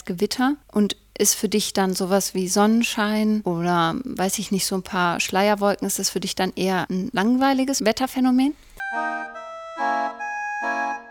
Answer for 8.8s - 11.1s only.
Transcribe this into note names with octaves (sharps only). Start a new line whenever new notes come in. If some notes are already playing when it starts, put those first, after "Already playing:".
Already playing: G5
A#3 D#4
E5
A#3 C#4 E4
G#5
A#3 C#4 E4